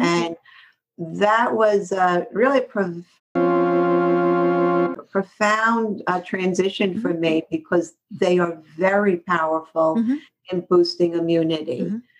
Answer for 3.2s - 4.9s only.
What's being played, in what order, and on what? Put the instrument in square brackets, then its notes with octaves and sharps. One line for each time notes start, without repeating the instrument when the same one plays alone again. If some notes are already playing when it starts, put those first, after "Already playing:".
[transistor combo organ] F3 C4 C#4 F4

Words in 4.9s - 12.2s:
profound uh, transition mm-hmm. for me because they are very powerful mm-hmm. in boosting immunity.